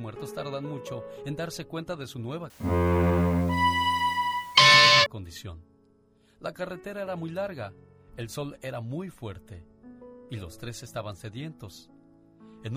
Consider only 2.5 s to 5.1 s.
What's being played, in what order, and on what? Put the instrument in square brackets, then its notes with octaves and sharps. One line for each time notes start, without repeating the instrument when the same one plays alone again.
[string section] F2
B5
[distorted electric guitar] D5 C6 [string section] C#7